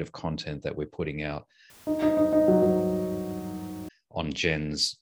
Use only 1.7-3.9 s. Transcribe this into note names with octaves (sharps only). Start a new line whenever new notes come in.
D#4
D#4
D#4
D#4
F#3
F#3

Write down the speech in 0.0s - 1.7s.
of content that we're putting out